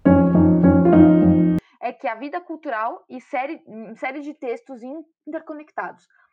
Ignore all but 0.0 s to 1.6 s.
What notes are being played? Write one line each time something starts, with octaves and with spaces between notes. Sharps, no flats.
F2 C#4
F2 D#4
F2 C#4
F4
F2 D#4
F2